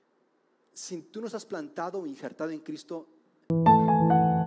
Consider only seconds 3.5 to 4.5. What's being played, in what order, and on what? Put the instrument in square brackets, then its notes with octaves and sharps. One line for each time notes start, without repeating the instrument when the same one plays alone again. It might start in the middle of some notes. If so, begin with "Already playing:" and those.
Already playing: [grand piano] E3
A3 A5
G#5
E3
F#5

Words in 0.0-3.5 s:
Si tú no estás plantado o injertado en Cristo,